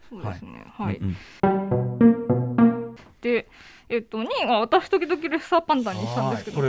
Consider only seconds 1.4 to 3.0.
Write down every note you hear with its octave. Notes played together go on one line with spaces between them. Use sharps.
G3
B2
A#3
B2
A#3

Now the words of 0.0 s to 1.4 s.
そうですね。はい、うんうん。